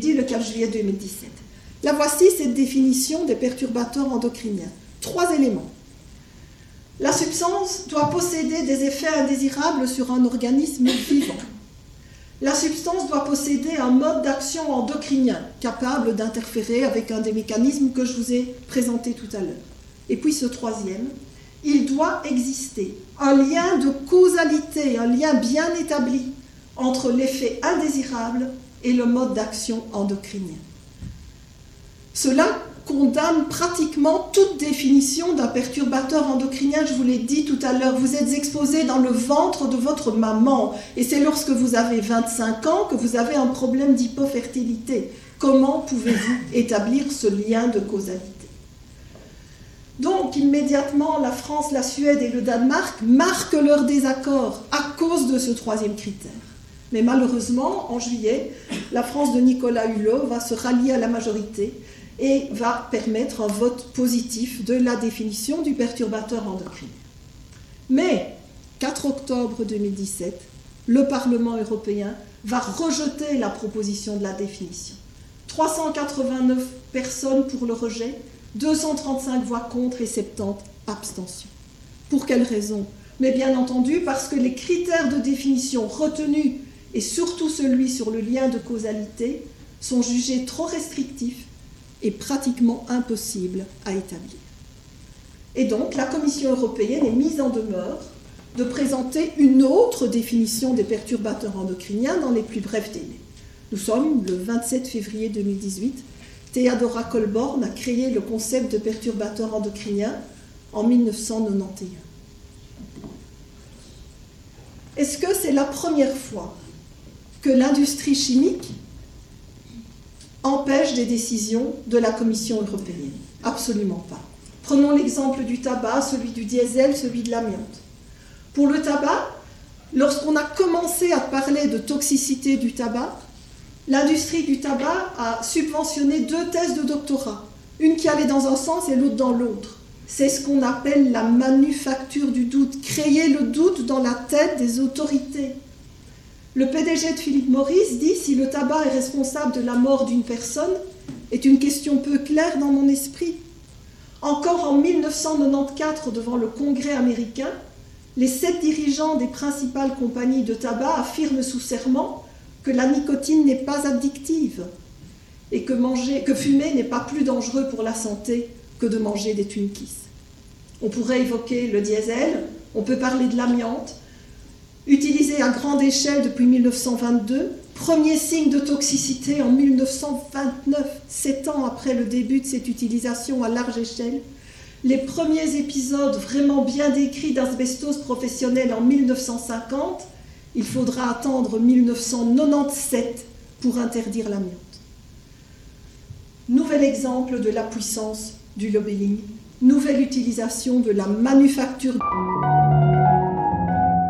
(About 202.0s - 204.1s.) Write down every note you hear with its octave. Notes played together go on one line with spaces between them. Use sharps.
D6
F#3 B5
A#5
D3
F#5
D2
F5
F#3 F5
F#5
F#3 G#5
A#5
D#3
G#5
F2 G#5
F#5
F2
F#5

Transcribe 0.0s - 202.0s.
dit, le 15 juillet 2017. La voici, cette définition des perturbateurs endocriniens. Trois éléments. La substance doit posséder des effets indésirables sur un organisme vivant. La substance doit posséder un mode d'action endocrinien capable d'interférer avec un des mécanismes que je vous ai présentés tout à l'heure. Et puis ce troisième, il doit exister un lien de causalité, un lien bien établi entre l'effet indésirable et le mode d'action endocrinien. Cela condamne pratiquement toute définition d'un perturbateur endocrinien. Je vous l'ai dit tout à l'heure, vous êtes exposé dans le ventre de votre maman et c'est lorsque vous avez 25 ans que vous avez un problème d'hypofertilité. Comment pouvez-vous établir ce lien de causalité? Donc immédiatement, la France, la Suède et le Danemark marquent leur désaccord à cause de ce troisième critère. Mais malheureusement, en juillet, la France de Nicolas Hulot va se rallier à la majorité et va permettre un vote positif de la définition du perturbateur endocrinien. Mais 4 octobre 2017, le Parlement européen va rejeter la proposition de la définition. 389 personnes pour le rejet, 235 voix contre et 70 abstentions. Pour quelles raisons Mais bien entendu parce que les critères de définition retenus, et surtout celui sur le lien de causalité, sont jugés trop restrictifs et pratiquement impossibles à établir. Et donc la Commission européenne est mise en demeure de présenter une autre définition des perturbateurs endocriniens dans les plus brefs délais. Nous sommes le 27 février 2018 Theodora Colborn a créé le concept de perturbateur endocrinien en 1991. Est-ce que c'est la première fois que l'industrie chimique empêche des décisions de la Commission européenne Absolument pas. Prenons l'exemple du tabac, celui du diesel, celui de l'amiante. Pour le tabac, lorsqu'on a commencé à parler de toxicité du tabac, l'industrie du tabac a subventionné deux thèses de doctorat, une qui allait dans un sens et l'autre dans l'autre. C'est ce qu'on appelle la manufacture du doute, créer le doute dans la tête des autorités. Le PDG de Philippe Maurice dit si le tabac est responsable de la mort d'une personne est une question peu claire dans mon esprit. Encore en 1994, devant le Congrès américain, les sept dirigeants des principales compagnies de tabac affirment sous serment que la nicotine n'est pas addictive et que, que fumer n'est pas plus dangereux pour la santé que de manger des Twinkies. On pourrait évoquer le diesel, on peut parler de l'amiante, utilisé à grande échelle depuis 1922, premier signe de toxicité en 1929, sept ans après le début de cette utilisation à large échelle, les premiers épisodes vraiment bien décrits d'asbestose professionnelle en 1950, il faudra attendre 1997 pour interdire l'amiante. Nouvel exemple de la puissance du lobbying, nouvelle utilisation de la manufacture